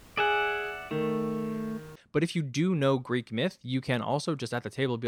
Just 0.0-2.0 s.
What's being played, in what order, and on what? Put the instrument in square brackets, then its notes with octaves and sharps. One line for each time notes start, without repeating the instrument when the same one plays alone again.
[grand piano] G#4 [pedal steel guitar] D5 E5 F#5
[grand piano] D#3 [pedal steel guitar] A3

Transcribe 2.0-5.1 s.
But if you do know Greek myth, you can also just at the table be